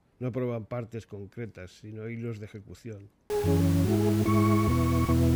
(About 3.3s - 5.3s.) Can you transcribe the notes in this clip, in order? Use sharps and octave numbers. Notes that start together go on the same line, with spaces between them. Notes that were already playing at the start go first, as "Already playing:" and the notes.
Already playing: G#4
F#2 E3 C#4
G#2 G#3 E4 F#4
G#4
G#2 G#3 E4 C#6
E2 B2 B3 E4
E2 B2 B3 E4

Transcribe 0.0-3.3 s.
no prueban partes concretas, sino hilos de ejecución